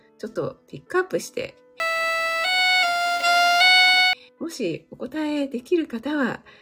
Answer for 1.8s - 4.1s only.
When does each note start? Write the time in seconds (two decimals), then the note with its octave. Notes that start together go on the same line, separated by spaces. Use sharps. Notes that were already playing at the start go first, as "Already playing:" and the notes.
Already playing: E5
2.44 F#5
2.83 F5
3.22 F5
3.61 F#5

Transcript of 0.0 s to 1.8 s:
ちょっとピックアップして、